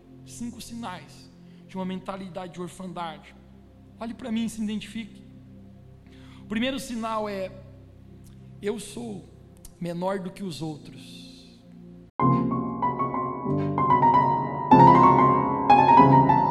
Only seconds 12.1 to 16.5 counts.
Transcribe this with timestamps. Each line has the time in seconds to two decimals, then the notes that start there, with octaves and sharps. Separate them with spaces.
12.20 C#2 C3 F3 A#3 C6
12.51 C#6
12.82 B5
12.99 C#6
13.14 C6
13.45 G1 G2 D3 G3
13.78 C6
13.90 B5
14.02 A#5
14.14 B5
14.71 C#2 C#3 F3 G#3 C4 A5
14.79 A#5
14.87 B5
14.95 C6
15.03 C#6
15.18 C6
15.70 G#5
15.78 A5
15.88 A#5
15.97 C#2 C#3 E3 G3 C4 B5
16.12 A#5
16.29 A5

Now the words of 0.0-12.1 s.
Cinco sinais de uma mentalidade de orfandade. Olhe para mim e se identifique. O primeiro sinal é: eu sou menor do que os outros.